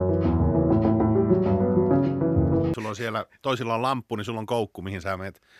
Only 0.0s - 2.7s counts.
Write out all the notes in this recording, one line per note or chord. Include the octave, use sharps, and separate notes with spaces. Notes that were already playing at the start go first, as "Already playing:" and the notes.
Already playing: F#2
E3
E2
F#1
E3
A2
A2
A2
G3
F#3
G2
B3
F#3
C#3
C#3
E3
F#1
E3